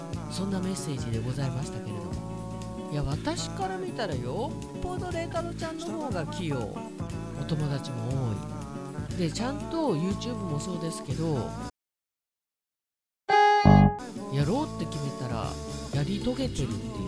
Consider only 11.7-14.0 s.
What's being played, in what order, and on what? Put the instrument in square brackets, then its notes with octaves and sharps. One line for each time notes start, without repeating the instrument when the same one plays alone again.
[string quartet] G#4 [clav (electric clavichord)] G5
[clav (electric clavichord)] G1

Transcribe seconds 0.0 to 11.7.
そんなメッセージでございましたけれども。いや私から見たらよっぽどレタロちゃんの方が器用。お友達も多い。でちゃんと YouTube もそうですけど